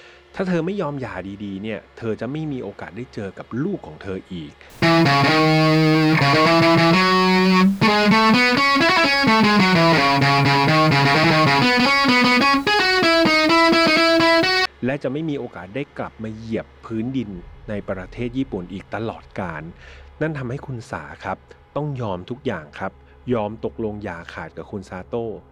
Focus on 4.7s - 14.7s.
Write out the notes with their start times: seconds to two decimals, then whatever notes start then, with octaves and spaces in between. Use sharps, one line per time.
4.83 E3
5.06 C#3
5.24 C#3
5.29 D#3
6.21 C#3
6.34 D#3
6.46 E3
6.62 E3
6.78 E3
6.94 F#3
7.83 A3
7.88 G#3
8.11 A3
8.34 B3
8.57 C#4
8.81 E4
8.90 F#4
8.97 E4
9.04 C#4
9.27 A3
9.44 G#3
9.60 F#3
9.76 E3
9.93 D#3
9.98 C#3
10.22 C#3
10.45 C#3
10.68 D#3
10.92 C#3
11.05 C#3
11.16 D#3
11.24 E3
11.31 D#3
11.47 C#3
11.62 B3
11.80 B3
11.86 C#4
12.09 B3
12.24 B3
12.41 C#4
12.67 G#4
12.80 F#4
13.03 E4
13.26 D#4
13.50 E4
13.73 E4
13.87 D#4
13.97 E4
14.20 E4
14.43 F#4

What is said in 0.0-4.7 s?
ถ้าเธอไม่ยอมหย่าดีๆ เนี่ย เธอจะไม่มีโอกาสได้เจอกับลูกของเธออีก